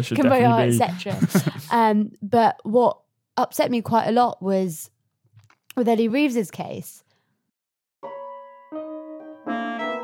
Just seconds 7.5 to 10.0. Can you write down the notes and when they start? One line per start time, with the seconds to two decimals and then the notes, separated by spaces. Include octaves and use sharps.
8.03 C#5 B5
8.72 D#4 D#5
9.20 G5
9.47 A3 A#3 C4 D4 E4
9.79 A#3 B3 E5 G5